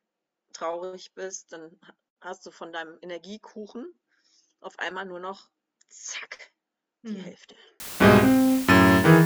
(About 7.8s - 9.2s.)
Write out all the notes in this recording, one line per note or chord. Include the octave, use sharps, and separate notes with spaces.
C2 G#2 B2 G#3 G4 D#5
C4
F#2 A2 A6 D#7
D#3 E3 G#4